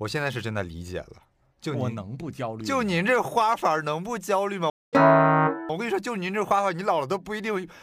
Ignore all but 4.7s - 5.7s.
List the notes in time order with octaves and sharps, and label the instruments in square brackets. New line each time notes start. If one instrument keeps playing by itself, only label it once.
[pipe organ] D#3 [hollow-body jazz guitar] C#4 [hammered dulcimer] E4 A4 F#5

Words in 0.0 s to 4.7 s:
我现在是真的理解了。就我能不焦虑吗？就您这花法能不焦虑吗？